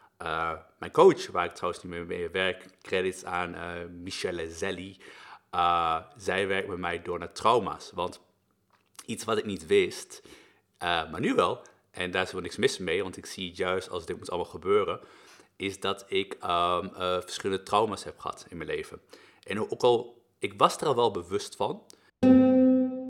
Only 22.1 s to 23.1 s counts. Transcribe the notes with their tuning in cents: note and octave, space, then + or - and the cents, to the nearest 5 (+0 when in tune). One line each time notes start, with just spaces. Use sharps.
C4 -25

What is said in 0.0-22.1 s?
Uh, mijn coach, waar ik trouwens niet meer mee werk, credits aan uh, Michelle Zelli. zij werkt met mij door naar trauma's. Want iets wat ik niet wist, maar nu wel, en daar is wel niks mis mee, want ik zie juist als dit moet allemaal gebeuren, is dat ik um, verschillende trauma's heb gehad in mijn leven. En ook al ik was er al wel bewust van.